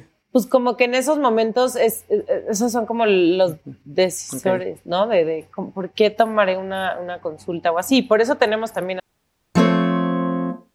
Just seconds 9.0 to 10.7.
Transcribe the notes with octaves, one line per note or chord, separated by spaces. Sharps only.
F3 A3 C4 C#5